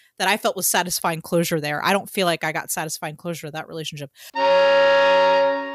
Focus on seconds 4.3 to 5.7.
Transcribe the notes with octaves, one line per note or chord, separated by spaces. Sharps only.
C#4 A#5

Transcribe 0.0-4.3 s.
that I felt was satisfying closure there. I don't feel like I got satisfying closure of that relationship,